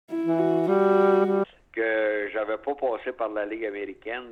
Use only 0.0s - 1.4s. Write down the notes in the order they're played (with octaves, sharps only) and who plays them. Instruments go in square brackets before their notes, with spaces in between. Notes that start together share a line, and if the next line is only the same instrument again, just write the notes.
[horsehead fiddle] E4
[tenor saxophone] E3
[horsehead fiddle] F#4
[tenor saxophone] G3 [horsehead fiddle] F#4
[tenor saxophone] G3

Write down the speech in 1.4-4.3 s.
que j'avais pas passé par la Ligue américaine.